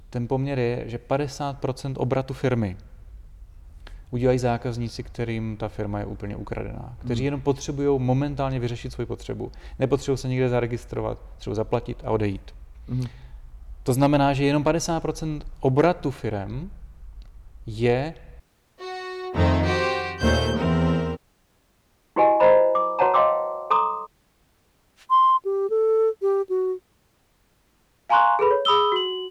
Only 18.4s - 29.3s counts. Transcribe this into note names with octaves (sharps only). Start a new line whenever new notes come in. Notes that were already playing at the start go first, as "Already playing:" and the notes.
F#4
F2 D#3 A3 C4 D#4
F#4 G4 C5
D#2 A#2 A3 C5 G6
E2 E3 C4 A#4
E4 F#4 G4 B4 D#5 G#5
A#4 C5 D#5 A#5 B5
D6
F#4 B4 C#5 F#5 A5 A#5
D#5 F5 G5 C6 D6 E6
A4 A#5 C6 D6 D#6
C6
G4
A4
G4
F#4
F5 G#5 A#5 C6 C#6 F#6
G#4 A4 B4 B5
C#5
G#4 B5 D#6 E6 G7
F#4 F#7